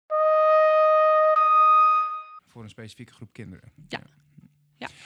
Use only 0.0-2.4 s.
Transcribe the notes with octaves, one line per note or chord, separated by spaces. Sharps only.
D#5
D#6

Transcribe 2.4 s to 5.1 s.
Voor een specifieke groep kinderen. Ja. Ja.